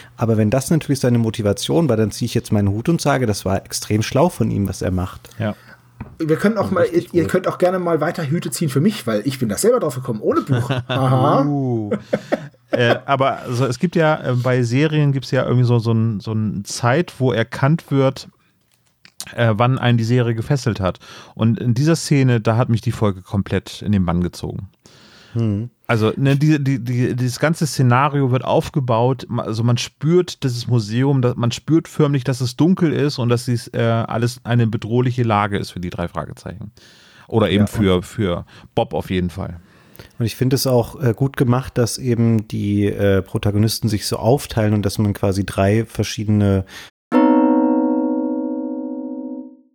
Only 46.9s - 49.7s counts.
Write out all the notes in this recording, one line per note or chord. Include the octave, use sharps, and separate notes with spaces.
B3 C4 D#4 B4 C#5 A#5